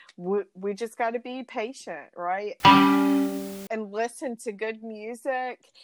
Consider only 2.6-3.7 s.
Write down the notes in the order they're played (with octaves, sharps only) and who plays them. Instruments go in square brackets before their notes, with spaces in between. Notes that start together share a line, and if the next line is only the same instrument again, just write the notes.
[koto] G3 [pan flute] C#4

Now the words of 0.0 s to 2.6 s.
we, we just got to be patient, right?